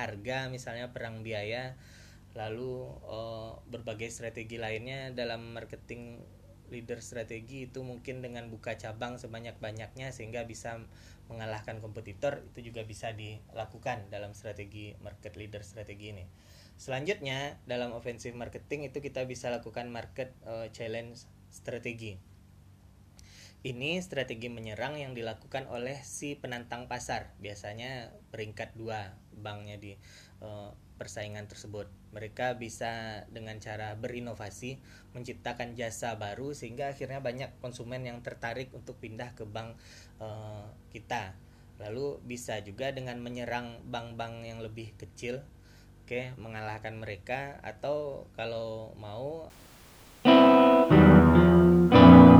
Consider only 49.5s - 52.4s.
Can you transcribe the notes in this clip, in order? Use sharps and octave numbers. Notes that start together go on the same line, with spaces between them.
B3 C4 E4
E2 D#3 F#3 G3
F3
F2 A#2 E3 B3 D4 B4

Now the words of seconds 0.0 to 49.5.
harga misalnya perang biaya lalu uh, berbagai strategi lainnya dalam marketing leader strategi itu mungkin dengan buka cabang sebanyak-banyaknya sehingga bisa mengalahkan kompetitor itu juga bisa dilakukan dalam strategi market leader strategi ini. Selanjutnya dalam offensive marketing itu kita bisa lakukan market uh, challenge strategi. Ini strategi menyerang yang dilakukan oleh si penantang pasar, biasanya peringkat dua banknya di uh, persaingan tersebut. Mereka bisa dengan cara berinovasi menciptakan jasa baru sehingga akhirnya banyak konsumen yang tertarik untuk pindah ke bank uh, kita. Lalu bisa juga dengan menyerang bank-bank yang lebih kecil Oke, mengalahkan mereka atau kalau mau